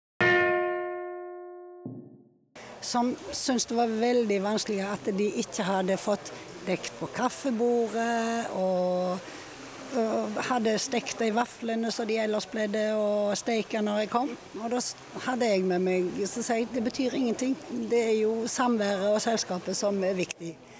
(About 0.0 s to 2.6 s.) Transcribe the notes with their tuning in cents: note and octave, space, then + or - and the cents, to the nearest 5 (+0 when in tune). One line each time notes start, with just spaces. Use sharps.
F4 +35 A#4 +15 D#5 +0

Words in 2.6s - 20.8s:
som syntes det var veldig vanskelig at de ikke hadde fått dekt på kaffebordet. og hadde stekt de vaflene som de ellers pleide å steke når jeg kom. Og da hadde jeg med meg så sier det betyr ingenting. Det er jo samværet og selskapet som er viktig.